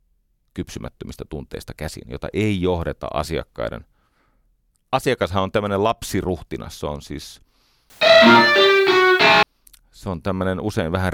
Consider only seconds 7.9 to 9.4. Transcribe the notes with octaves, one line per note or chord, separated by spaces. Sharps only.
D#5 E5
A#3 F4
D5
G4
F#4
G#4 E5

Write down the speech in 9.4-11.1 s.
se on tämmöinen usein vähän